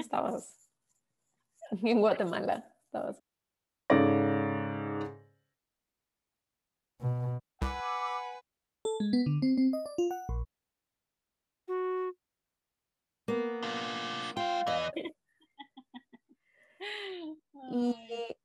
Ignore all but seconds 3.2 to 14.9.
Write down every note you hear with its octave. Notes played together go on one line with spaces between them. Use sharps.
G#2 C#3 A4 C#5 D5 A#6
B2
C2 B4 F#5 G#5 D6 E6
A4
G#3
B3
D3
C4
C4
D#5
D5
F4
F#5
A#1
F#4
A#3 B3
D4 F4
G#3 F4 F5 G5
E2 E3 D#5